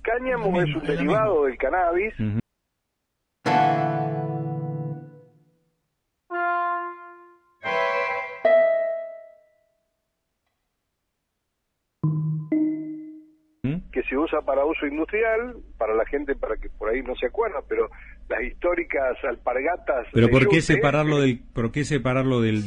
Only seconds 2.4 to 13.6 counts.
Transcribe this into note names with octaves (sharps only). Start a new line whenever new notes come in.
A#2 D3 E3 A3 B3 A4
F4
B4 C#5 E5 G5 C6
D#5 E5
D#3
D#4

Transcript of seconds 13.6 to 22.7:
que se usa para uso industrial para la gente para que por ahí no se acuerda pero las históricas alpargatas pero por qué separarlo del por qué separarlo del,